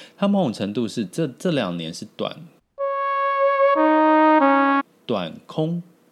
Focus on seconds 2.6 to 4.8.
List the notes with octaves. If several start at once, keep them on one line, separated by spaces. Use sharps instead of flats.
C#5
D#4
C#4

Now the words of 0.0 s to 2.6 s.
它某种程度是这这两年是短